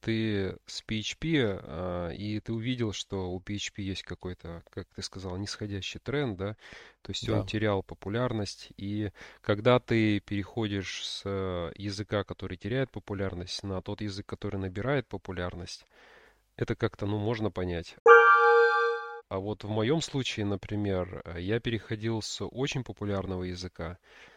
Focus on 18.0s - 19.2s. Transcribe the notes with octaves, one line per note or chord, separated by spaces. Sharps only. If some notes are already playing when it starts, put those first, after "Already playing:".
A#4 G#5 D6 F6 G6